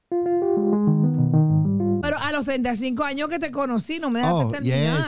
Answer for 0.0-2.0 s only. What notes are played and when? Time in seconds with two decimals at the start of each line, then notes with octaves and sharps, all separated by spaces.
0.12 F4
0.26 F4
0.42 G4
0.57 G#3
0.73 G#3
0.87 D#3
1.04 B3
1.18 B2
1.33 D#3
1.50 G#2
1.65 G3
1.80 F4